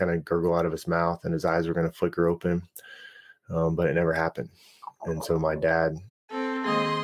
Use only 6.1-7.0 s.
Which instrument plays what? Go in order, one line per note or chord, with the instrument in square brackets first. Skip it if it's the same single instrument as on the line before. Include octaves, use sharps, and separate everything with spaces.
[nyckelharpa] C4 [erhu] A4
[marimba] D#3 G#3 A#3 [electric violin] G#4 D#5 [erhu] C6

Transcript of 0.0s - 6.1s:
kind of gurgle out of his mouth and his eyes were going to flicker open. Um, but it never happened. And so my dad